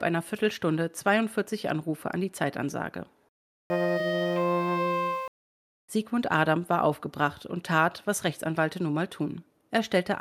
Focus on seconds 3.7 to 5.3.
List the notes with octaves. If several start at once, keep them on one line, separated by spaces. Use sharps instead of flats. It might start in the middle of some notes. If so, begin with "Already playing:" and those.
Already playing: F3 D#5
F3
C5